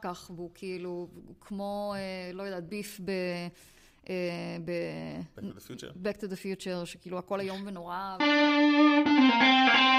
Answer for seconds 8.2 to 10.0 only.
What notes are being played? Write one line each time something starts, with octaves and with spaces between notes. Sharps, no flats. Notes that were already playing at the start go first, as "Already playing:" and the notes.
Already playing: D4
D4
C4
A#3
C4
A#3
C4